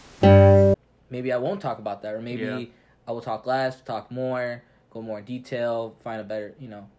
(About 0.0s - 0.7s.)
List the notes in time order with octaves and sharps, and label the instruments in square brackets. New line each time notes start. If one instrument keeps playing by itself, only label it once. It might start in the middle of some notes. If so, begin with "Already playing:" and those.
[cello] G2 [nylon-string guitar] G3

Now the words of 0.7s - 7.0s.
maybe I won't talk about that, or maybe Yeah. I will talk less, talk more, go more in detail, find a better, you know.